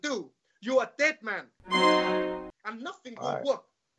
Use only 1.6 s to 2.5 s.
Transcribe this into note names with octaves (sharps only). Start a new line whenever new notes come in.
F#3 C4 D#4 C6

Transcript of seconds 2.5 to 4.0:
and nothing will Right. work.